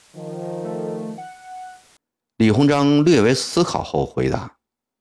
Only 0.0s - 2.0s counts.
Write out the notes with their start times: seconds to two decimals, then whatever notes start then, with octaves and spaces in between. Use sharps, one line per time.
0.16 D#3 F3
0.64 A3
1.18 F#5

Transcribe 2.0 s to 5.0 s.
李鸿章略微思考后回答